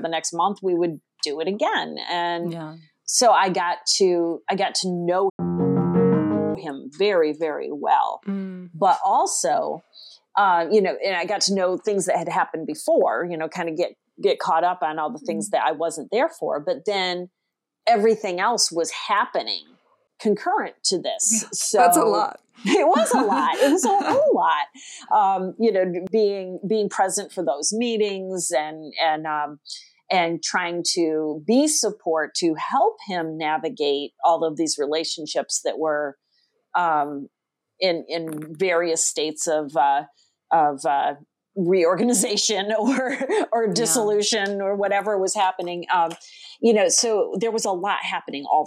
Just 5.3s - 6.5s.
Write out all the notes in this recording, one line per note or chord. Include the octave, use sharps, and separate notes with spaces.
F2
C#3 F#3 A#3
F2
C#3 F#3 A#3
G#2
D#3 G#3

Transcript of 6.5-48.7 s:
him very very well. Mm. but also uh, you know and i got to know things that had happened before you know kind of get get caught up on all the things that i wasn't there for. But then everything else was happening concurrent to this so That's a lot. it was a lot. It was a whole lot. Um, you know, being being present for those meetings and and um, and trying to be support to help him navigate all of these relationships that were um, in in various states of uh, of uh, reorganization or or dissolution or whatever was happening. Um, you know, so there was a lot happening all